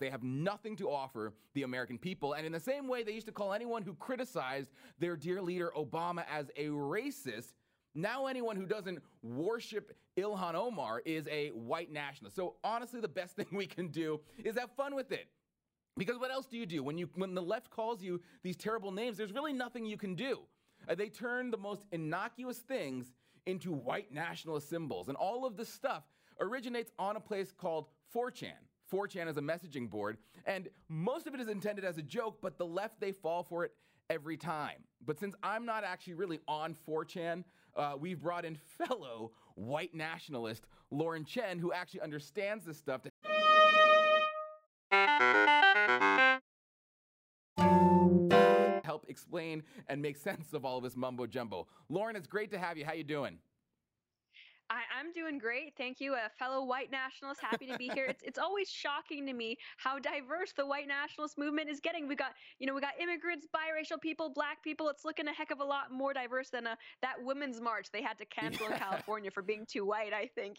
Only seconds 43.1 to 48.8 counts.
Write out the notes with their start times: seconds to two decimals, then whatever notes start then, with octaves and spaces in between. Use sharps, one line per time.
43.28 D#5
44.92 G3
45.07 D4
45.19 B2
45.33 G#2
45.47 D4
45.62 G4
45.75 G#3
45.87 B2
46.01 G2
46.18 C4
47.58 F#2 F3 F#3 D5 A5
48.31 G3 G#3 F4 B4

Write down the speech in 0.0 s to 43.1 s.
They have nothing to offer the American people. And in the same way they used to call anyone who criticized their dear leader Obama as a racist, now, anyone who doesn't worship Ilhan Omar is a white nationalist. So, honestly, the best thing we can do is have fun with it. Because what else do you do when you when the left calls you these terrible names? There's really nothing you can do. Uh, they turn the most innocuous things into white nationalist symbols, and all of this stuff originates on a place called 4chan. 4chan is a messaging board, and most of it is intended as a joke, but the left they fall for it every time. But since I'm not actually really on 4chan, uh, we've brought in fellow white nationalist Lauren Chen, who actually understands this stuff to